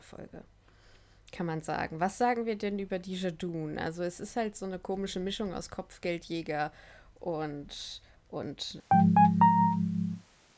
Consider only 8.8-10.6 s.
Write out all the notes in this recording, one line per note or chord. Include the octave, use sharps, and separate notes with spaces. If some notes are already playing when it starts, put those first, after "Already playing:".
G#2 F3 G#3 G5
G#5
A#5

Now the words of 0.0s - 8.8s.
Folge. Kann man sagen. Was sagen wir denn über die Jadun? Also es ist halt so eine komische Mischung aus Kopfgeldjäger und, und